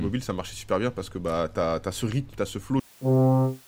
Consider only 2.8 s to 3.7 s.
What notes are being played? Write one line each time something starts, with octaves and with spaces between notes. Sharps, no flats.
C3